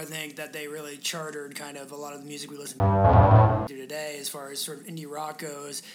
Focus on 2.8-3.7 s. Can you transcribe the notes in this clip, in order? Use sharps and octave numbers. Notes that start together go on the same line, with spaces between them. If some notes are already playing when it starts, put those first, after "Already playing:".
Already playing: G2
F2
A2
G2
A2